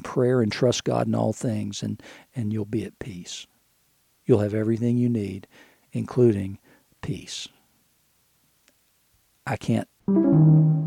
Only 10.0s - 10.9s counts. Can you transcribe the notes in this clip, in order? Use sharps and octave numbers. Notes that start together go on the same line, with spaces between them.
G3
E4
C#4
D#3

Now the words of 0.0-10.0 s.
prayer and trust God in all things, and and you'll be at peace. You'll have everything you need, including peace. I can't